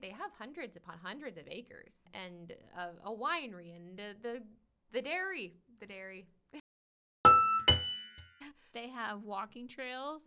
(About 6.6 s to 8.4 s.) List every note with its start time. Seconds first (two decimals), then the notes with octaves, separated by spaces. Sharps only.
7.25 E6
7.68 F#7